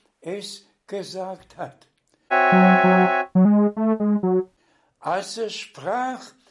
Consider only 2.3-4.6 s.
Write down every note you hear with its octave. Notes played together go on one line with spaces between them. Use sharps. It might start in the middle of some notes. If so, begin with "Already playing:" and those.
Already playing: C4 F#4 C#5 E5 G#5
F#3
F#3
F#3
G#3
A3
G#3
F#3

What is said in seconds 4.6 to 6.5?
Als er sprach,